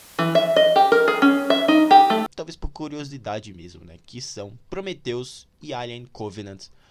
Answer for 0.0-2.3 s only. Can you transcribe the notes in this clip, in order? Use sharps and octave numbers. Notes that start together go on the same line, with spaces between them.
E3
E5
D#5
G4
A#4
G#4
C#4
E5
D#4
G4
A3